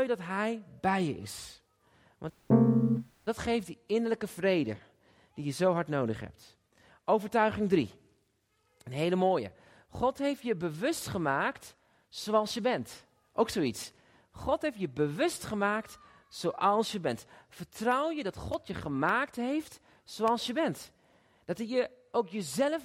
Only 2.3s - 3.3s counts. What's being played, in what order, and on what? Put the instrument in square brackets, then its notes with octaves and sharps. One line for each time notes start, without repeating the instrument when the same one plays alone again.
[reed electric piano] C3 A3 A#3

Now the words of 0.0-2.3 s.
je dat Hij bij je is. Want